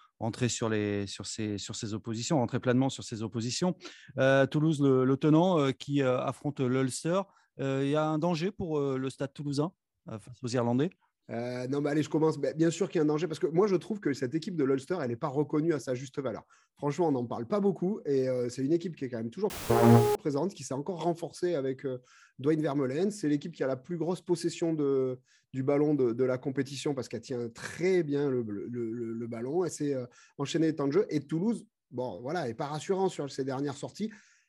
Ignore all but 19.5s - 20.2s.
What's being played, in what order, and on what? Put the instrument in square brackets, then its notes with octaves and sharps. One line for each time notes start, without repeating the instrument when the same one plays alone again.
[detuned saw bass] A#2 [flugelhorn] G#4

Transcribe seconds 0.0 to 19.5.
entrer sur, les, ces, oppositions, rentrer pleinement sur ces oppositions. Toulouse, le, tenant qui affronte l'Ulster. Euh, il y a un danger pour euh, le stade toulousain euh, face aux Irlandais? Non, mais allez, je commence. Bien sûr qu'il y a un danger parce que moi, je trouve que cette équipe de l'Ulster, elle n'est pas reconnue à sa juste valeur. Franchement, on n'en parle pas beaucoup et c'est une équipe qui est quand même toujours